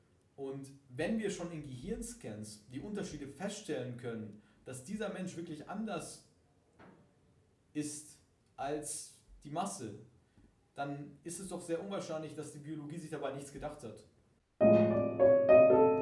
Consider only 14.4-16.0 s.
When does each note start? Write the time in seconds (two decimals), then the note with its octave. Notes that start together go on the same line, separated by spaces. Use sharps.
14.61 A2 F3 G#3 D#5
14.90 D5
15.20 C#5
15.49 D#5
15.70 A4